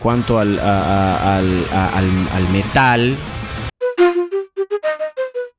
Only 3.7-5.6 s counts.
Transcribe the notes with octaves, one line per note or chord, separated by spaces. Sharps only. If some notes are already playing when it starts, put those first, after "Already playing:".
B4
F4
F4
G4
G4
G#4
D#5
D#5
C5
B4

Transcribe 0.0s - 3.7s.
cuanto al, al- al- al metal.